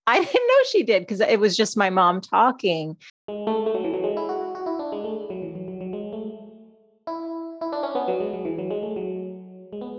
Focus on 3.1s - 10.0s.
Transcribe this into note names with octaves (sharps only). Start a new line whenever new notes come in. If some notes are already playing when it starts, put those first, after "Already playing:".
G#3
A3
A3
F#3
E3
F#3
G#3
E4
F#4
F#4
E4
D4
G#3
A3
F#3
E3
F#3
F#3
F#3
G#3
A3
E4
E4
D4
C#4
B3
F#3
G#3
F#3
E3
F#3
G#3
A3
F#3
G#3
B3